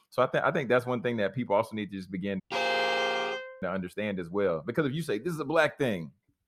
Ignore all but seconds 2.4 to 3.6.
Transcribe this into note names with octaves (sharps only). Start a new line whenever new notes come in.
C#3 F3 A#3 G4 G#4 C5